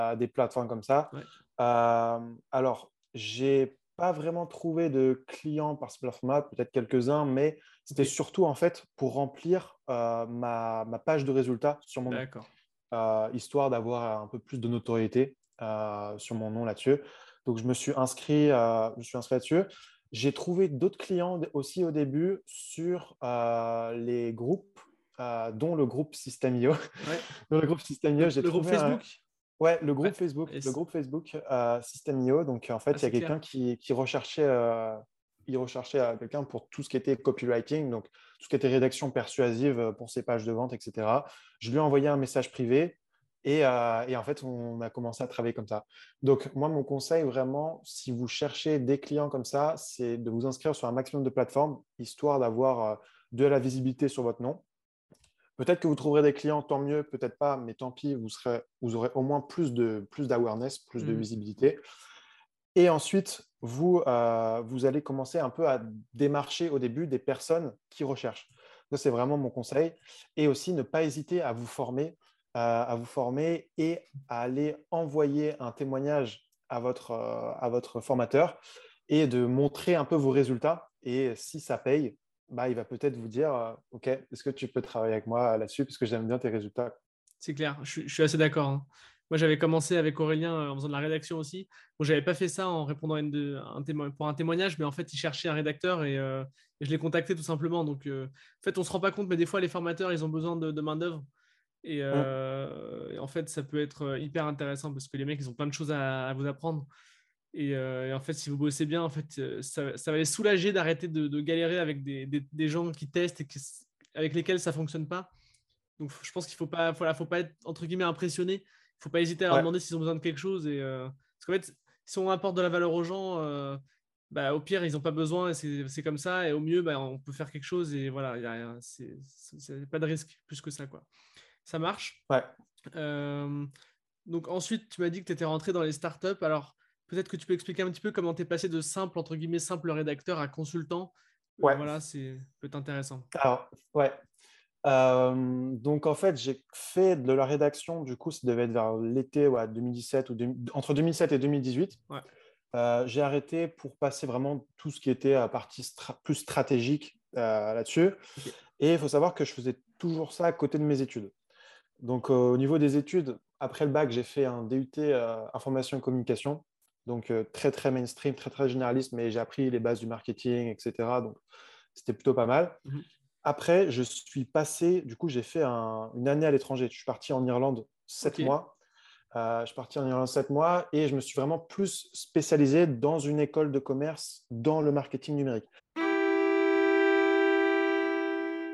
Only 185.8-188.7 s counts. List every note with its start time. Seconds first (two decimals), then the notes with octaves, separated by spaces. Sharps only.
185.96 E4 G4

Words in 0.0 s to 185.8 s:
des plateformes comme ça. alors, j'ai pas vraiment trouvé de clients par ce plateforme peut-être quelques-uns, mais c'était surtout en fait pour remplir euh, ma, page de résultats sur mon nom, euh, histoire d'avoir un peu plus de notoriété euh, sur mon nom là-dessus. Donc je me suis inscrit, je suis inscrit là-dessus. J'ai trouvé d'autres clients aussi au début sur les groupes, dont le groupe System.io. Ouais. le groupe System.io, j'ai Le groupe trouvé un- Facebook? Ouais, le groupe Ouais. Facebook, le groupe Facebook euh, System.io. Donc, en fait, Ah, il y a quelqu'un qui, qui recherchait, euh, il recherchait euh, quelqu'un pour tout ce qui était copywriting, donc tout ce qui était rédaction persuasive pour ses pages de vente, etc. Je lui ai envoyé un message privé et, euh, et en fait, on a commencé à travailler comme ça. Donc, moi, mon conseil vraiment, si vous cherchez des clients comme ça, c'est de vous inscrire sur un maximum de plateformes, histoire d'avoir de la visibilité sur votre nom. Peut-être que vous trouverez des clients, tant mieux, peut-être pas, mais tant pis, vous, serez, vous aurez au moins plus de plus d'awareness, plus de Mhm. visibilité. Et ensuite, vous, euh, vous allez commencer un peu à démarcher au début des personnes qui recherchent. Ça, c'est vraiment mon conseil. Et aussi, ne pas hésiter à vous former, euh, à vous former et à aller envoyer un témoignage à votre, euh, à votre formateur et de montrer un peu vos résultats. Et si ça paye, bah, il va peut-être vous dire, euh, OK, est-ce que tu peux travailler avec moi là-dessus parce que j'aime bien tes résultats. C'est clair, je, suis- je suis assez d'accord. hein. Moi, j'avais commencé avec Aurélien euh, en faisant de la rédaction aussi. Bon, j'avais pas fait ça en répondant à une de- un témo- pour un témoignage, mais en fait, il cherchait un rédacteur et, euh, et je l'ai contacté tout simplement. Donc, en fait, on se rend pas compte, mais des fois, les formateurs, ils ont besoin de, de main-d'œuvre. Et, euh, et en fait, ça peut être hyper intéressant parce que les mecs, ils ont plein de choses à, à vous apprendre. Et, euh, et en fait, si vous bossez bien, en fait, euh, ça, ça va les soulager d'arrêter de, de galérer avec des, des- des gens qui testent et qui- avec lesquels ça fonctionne pas. Donc, je pense qu'il faut pas, voilà, faut pas être entre guillemets impressionné. Il faut pas hésiter à leur demander s'ils ont besoin de quelque chose. Et, euh, parce qu'en fait, si on apporte de la valeur aux gens, euh, bah, au pire, ils n'ont pas besoin c'est comme ça. Et au mieux, bah, on peut faire quelque chose et voilà, il y a rien. C'est pas de risque plus que ça. Quoi. Ça marche. Ouais. Donc ensuite, tu m'as dit que tu étais rentré dans les startups. Alors, peut-être que tu peux expliquer un petit peu comment tu es passé de simple, entre guillemets, simple rédacteur à consultant. Euh, Ouais. voilà, c'est peut être intéressant. Alors, ouais. Euh, donc, en fait, j'ai fait de la rédaction, du coup, ça devait être vers l'été ouais, 2017 ou entre 2007 et 2018. Ouais. Euh, j'ai arrêté pour passer vraiment tout ce qui était à partie stra- plus stratégique euh, là-dessus. Et il faut savoir que je faisais toujours ça à côté de mes études. Donc, au niveau des études, après le bac, j'ai fait un DUT information et communication. Donc, euh, très, très mainstream, très, très généraliste, mais j'ai appris les bases du marketing, etc. Donc, c'était plutôt pas mal. Mhm. Après, je suis passé, du coup, j'ai fait un- une année à l'étranger. Je suis parti en Irlande sept mois. Euh, je suis parti en Irlande sept mois et je me suis vraiment plus spécialisé dans une école de commerce dans le marketing numérique.